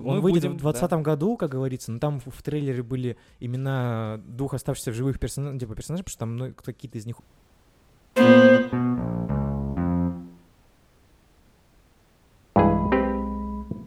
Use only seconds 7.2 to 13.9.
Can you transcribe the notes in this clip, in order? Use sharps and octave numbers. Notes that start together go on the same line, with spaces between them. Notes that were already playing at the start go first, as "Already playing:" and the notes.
A#2 B3 C5
B2
A#1
C#2
F2
B1 G2 E3 G#3 G#4 B5
C4 G4 B4